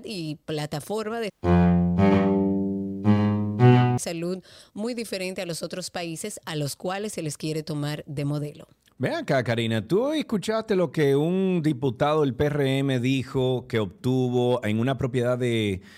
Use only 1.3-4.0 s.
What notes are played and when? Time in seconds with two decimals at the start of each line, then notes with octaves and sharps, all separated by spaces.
1.45 F2
1.98 G2
3.05 G#2
3.59 B2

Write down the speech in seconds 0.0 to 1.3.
y plataforma de